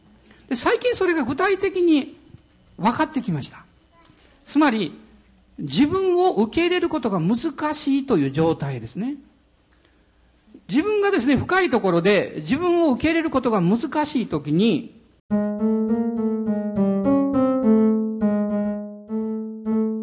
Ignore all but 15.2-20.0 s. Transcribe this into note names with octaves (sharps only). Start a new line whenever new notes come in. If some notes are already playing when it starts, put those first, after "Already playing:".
G#3
A3
A#3
A3
G#3
G3
C#4
C4
A3
G#3
G#3
A3
A3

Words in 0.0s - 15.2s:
で最近それが具体的に分かってきました。つまり、自分を受け入れることが難しいという状態ですね。自分がですね、深いところで自分を受け入れることが難しいときに、